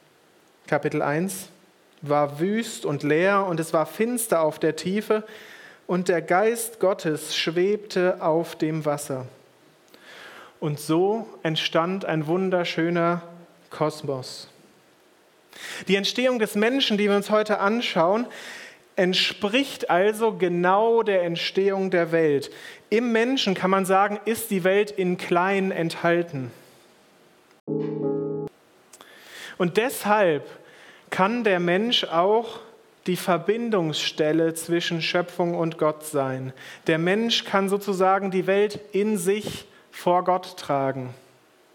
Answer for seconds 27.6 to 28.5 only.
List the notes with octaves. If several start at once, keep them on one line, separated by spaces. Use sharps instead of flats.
D#3 A3 C#4 G#4
D#3 A3 C#4 G#4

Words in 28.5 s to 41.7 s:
Und deshalb kann der Mensch auch die Verbindungsstelle zwischen Schöpfung und Gott sein. Der Mensch kann sozusagen die Welt in sich vor Gott tragen.